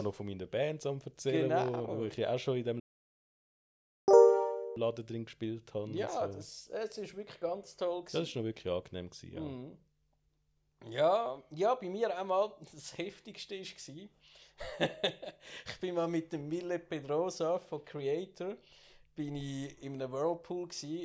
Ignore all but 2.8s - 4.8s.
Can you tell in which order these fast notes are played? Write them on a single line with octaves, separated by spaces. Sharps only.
G4 D5 A#4